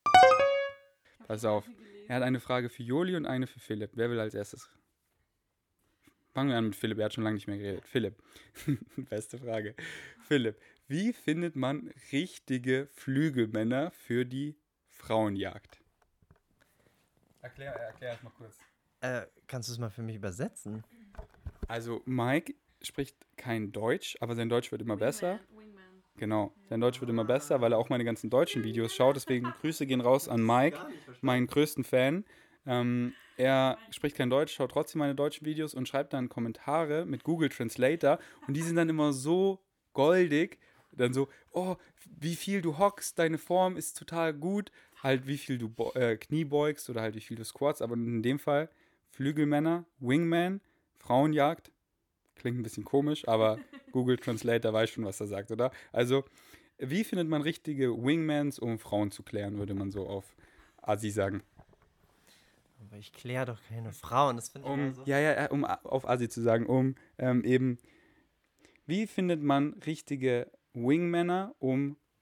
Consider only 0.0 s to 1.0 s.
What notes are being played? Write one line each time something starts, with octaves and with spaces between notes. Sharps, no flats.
D6
F#5
C5
D#6
C#5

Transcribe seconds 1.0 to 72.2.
Pass auf. Er hat eine Frage für Joli und eine für Philipp. Wer will als erstes? Fangen wir an mit Philipp, er hat schon lange nicht mehr geredet. Philipp, beste Frage. Philipp, wie findet man richtige Flügelmänner für die Frauenjagd? Erklär, erklär erst mal kurz. Äh, kannst du es mal für mich übersetzen? Also Mike spricht kein Deutsch, aber sein Deutsch wird immer besser. Genau, sein Deutsch wird immer besser, weil er auch meine ganzen deutschen Videos schaut. Deswegen Grüße gehen raus an Mike, meinen größten Fan. Ähm, er spricht kein Deutsch, schaut trotzdem meine deutschen Videos und schreibt dann Kommentare mit Google Translator. Und die sind dann immer so goldig. Dann so, oh, wie viel du hockst, deine Form ist total gut. Halt, wie viel du äh, Knie beugst oder halt wie viel du squats. Aber in dem Fall Flügelmänner, Wingman, Frauenjagd. Klingt ein bisschen komisch, aber Google Translator weiß schon, was er sagt, oder? Also, wie findet man richtige Wingmans, um Frauen zu klären, würde man so auf Asi sagen. Aber ich kläre doch keine Frauen, das finde ich um, so. Ja, ja, um auf Asi zu sagen, um ähm, eben, wie findet man richtige Wingmänner, um